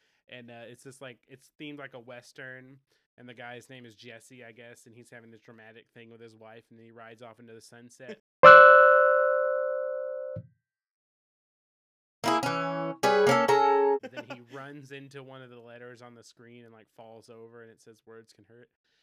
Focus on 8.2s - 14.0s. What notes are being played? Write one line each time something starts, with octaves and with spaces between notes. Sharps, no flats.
C5 D5 E6 F#6
A#3 E4 G#4
E3 C#4
G3 G#4 B4 C#5
A#3 C#4 A4
C#4 G#4 A4 A#5